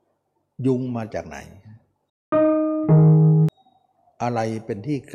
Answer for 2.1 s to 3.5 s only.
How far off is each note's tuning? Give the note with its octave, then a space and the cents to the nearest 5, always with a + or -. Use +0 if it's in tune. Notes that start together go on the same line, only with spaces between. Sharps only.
D#4 +0 D#6 -35
D#3 +10 G#4 +0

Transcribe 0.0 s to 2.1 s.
ยุงมาจากไหน